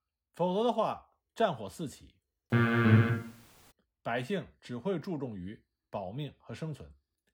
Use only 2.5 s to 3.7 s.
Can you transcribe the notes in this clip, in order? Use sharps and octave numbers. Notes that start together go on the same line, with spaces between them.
A#2
A2
A#2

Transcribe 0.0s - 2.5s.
否则的话，战火四起，